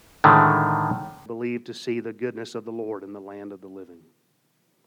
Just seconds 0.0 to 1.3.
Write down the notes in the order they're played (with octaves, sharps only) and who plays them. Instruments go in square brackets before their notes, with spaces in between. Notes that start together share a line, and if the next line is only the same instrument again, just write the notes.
[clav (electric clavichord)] A2 D3 D#3 G#3 A3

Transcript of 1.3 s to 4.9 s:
believed to see the goodness of the Lord in the land of the living.